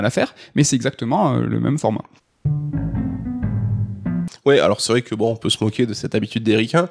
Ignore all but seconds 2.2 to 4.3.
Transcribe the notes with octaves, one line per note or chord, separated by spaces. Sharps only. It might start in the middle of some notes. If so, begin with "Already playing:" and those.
D3
G#1 E3 C#4
A#1 G2 A3 C4
B3
G1 A2 G3 A3
F3 B3